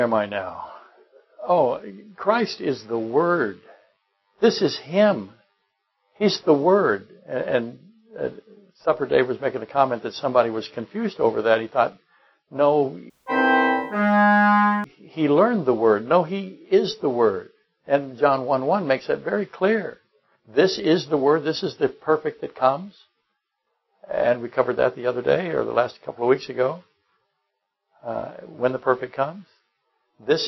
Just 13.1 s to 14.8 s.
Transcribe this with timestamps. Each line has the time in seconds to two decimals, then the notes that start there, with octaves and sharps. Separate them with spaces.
13.29 E2 D#3 C4 C5 G5 B5
13.92 G#3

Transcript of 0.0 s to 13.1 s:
am I now? Oh, Christ is the Word. This is Him. He's the Word. And, and uh, Supper Dave was making a comment that somebody was confused over that. He thought, no,